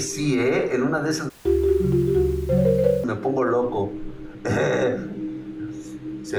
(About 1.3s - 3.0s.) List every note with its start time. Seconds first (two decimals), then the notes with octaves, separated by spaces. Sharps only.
1.45 D2 F4 G4
1.64 G4
1.68 F#4
1.80 C#3 F#3
1.92 F4
2.07 G4
2.15 D2 F#4
2.49 C#3 F#3 C5
2.58 C#5
2.65 A#4 C5
2.78 C5
2.84 B4 C#5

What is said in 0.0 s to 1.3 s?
sí, ¿eh? En una de esas